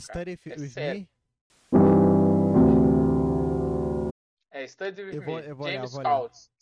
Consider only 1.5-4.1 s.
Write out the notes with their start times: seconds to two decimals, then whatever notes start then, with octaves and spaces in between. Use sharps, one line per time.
1.72 G2 E3 G3 C4 D#4
2.54 D2 C3 E3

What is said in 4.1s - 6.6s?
É Study With Eu vou- Me, eu vou James olhar.